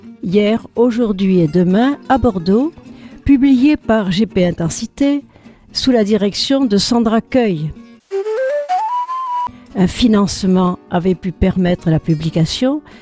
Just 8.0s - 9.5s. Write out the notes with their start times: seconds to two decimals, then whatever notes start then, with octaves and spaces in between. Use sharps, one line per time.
8.12 G4
8.24 A4
8.37 C5
8.50 D5
8.69 F#5
8.79 A5
8.89 B5
9.08 C6
9.27 B5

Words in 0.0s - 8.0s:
hier, aujourd'hui et demain, à Bordeaux, publié par GP Intensité sous la direction de Sandra Cueil.